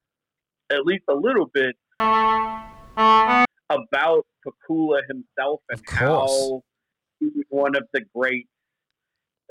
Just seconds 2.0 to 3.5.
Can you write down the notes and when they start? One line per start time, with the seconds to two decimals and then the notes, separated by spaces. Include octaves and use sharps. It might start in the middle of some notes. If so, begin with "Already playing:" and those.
Already playing: A3
2.98 A3
3.28 B3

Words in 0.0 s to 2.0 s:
at least a little bit